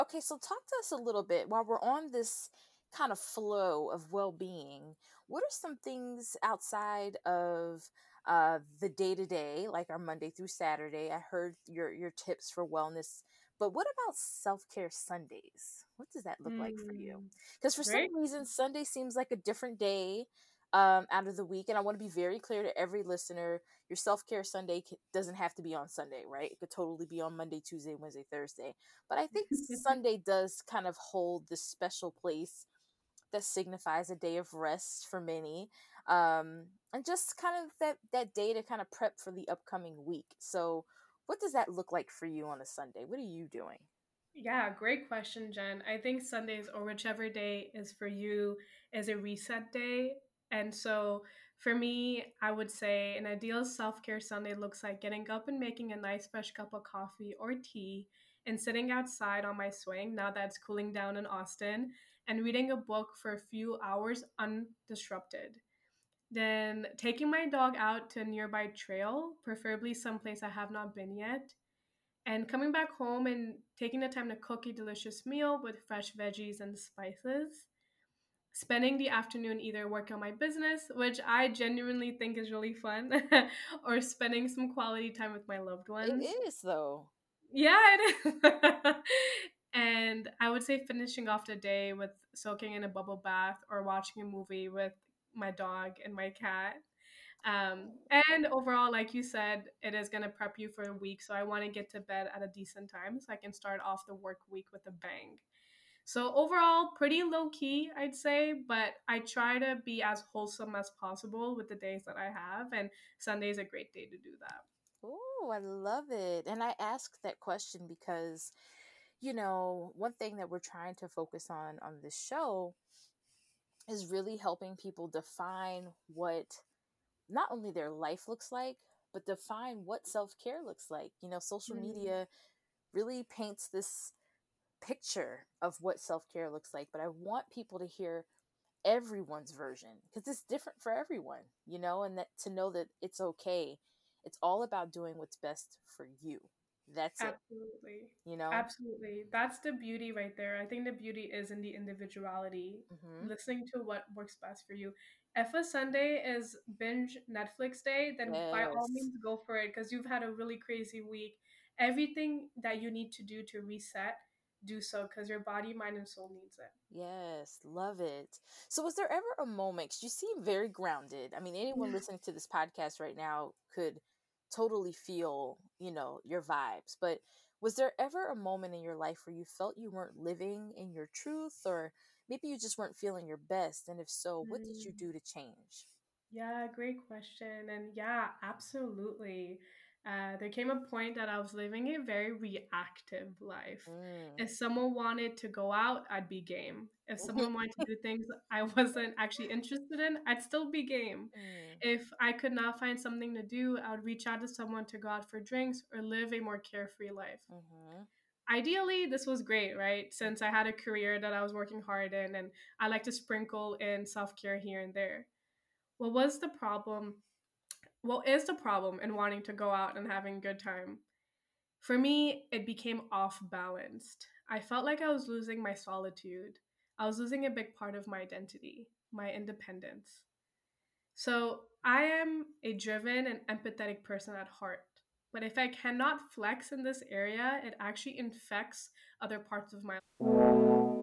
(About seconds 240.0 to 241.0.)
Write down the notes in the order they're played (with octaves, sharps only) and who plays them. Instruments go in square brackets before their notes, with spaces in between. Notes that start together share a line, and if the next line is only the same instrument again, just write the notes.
[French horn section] B2 A3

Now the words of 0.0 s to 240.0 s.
Okay, so talk to us a little bit while we're on this kind of flow of well-being. What are some things outside of uh, the day to day, like our Monday through Saturday? I heard your your tips for wellness, but what about self care Sundays? What does that look like for you? Mm, Because for Great. some reason, Sunday seems like a different day um, out of the week, and I want to be very clear to every listener: your self care Sunday doesn't have to be on Sunday, right? It could totally be on Monday, Tuesday, Wednesday, Thursday. But I think Sunday does kind of hold this special place that signifies a day of rest for many, um, and just kind of that that day to kind of prep for the upcoming week. So, what does that look like for you on a Sunday? What are you doing? Yeah, great question, Jenn. I think Sundays or whichever day is for you is a reset day. And so for me, I would say an ideal self care Sunday looks like getting up and making a nice fresh cup of coffee or tea and sitting outside on my swing now that's cooling down in Austin and reading a book for a few hours undisrupted. then taking my dog out to a nearby trail, preferably someplace I have not been yet, and coming back home and taking the time to cook a delicious meal with fresh veggies and spices. Spending the afternoon either working on my business, which I genuinely think is really fun, or spending some quality time with my loved ones. It is, though. Yeah, it is. and I would say finishing off the day with soaking in a bubble bath or watching a movie with my dog and my cat. Um, and overall, like you said, it is going to prep you for a week. So I want to get to bed at a decent time so I can start off the work week with a bang. So overall, pretty low key, I'd say, but I try to be as wholesome as possible with the days that I have. And Sunday is a great day to do that. Oh, I love it. And I ask that question because, you know, one thing that we're trying to focus on on this show is really helping people define what not only their life looks like, but define what self care looks like. You know, social mm. media really paints this picture of what self care looks like, but I want people to hear everyone's version because it's different for everyone, you know, and that to know that it's okay. It's all about doing what's best for you. That's absolutely. It, you know, absolutely. That's the beauty right there. I think the beauty is in the individuality, mm-hmm. listening to what works best for you. If a Sunday is binge Netflix day, then yes. by all means go for it because you've had a really crazy week. Everything that you need to do to reset, do so because your body, mind, and soul needs it. Yes, love it. So, was there ever a moment? You seem very grounded. I mean, anyone listening to this podcast right now could totally feel, you know, your vibes. But was there ever a moment in your life where you felt you weren't living in your truth or maybe you just weren't feeling your best? And if so, what did you mm. do to change? Yeah, great question. And yeah, absolutely. Uh, there came a point that I was living a very reactive life. Mm. If someone wanted to go out, I'd be game. If someone wanted to do things I wasn't actually interested in, I'd still be game. Mm. If I could not find something to do, I would reach out to someone to go out for drinks or live a more carefree life. Mm-hmm. Ideally, this was great, right? Since I had a career that I was working hard in and I like to sprinkle in self care here and there. What was the problem? What is the problem in wanting to go out and having a good time? For me, it became off balanced. I felt like I was losing my solitude. I was losing a big part of my identity, my independence. So, I am a driven and empathetic person at heart. But if I cannot flex in this area, it actually infects other parts of my